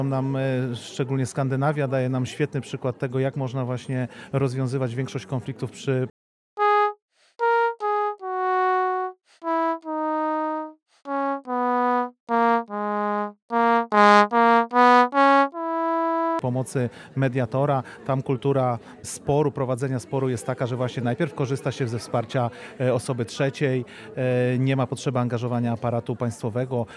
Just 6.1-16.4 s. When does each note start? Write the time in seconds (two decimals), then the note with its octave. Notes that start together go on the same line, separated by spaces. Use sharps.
6.59 G#4
7.41 A#4
7.82 G#4
8.22 F#4
9.45 E4
9.85 D#4
11.07 C#4
11.48 B3
12.30 A#3
12.71 G#3
13.52 A#3
13.92 G#3
14.32 A#3
14.74 B3
15.14 C#4
15.55 E4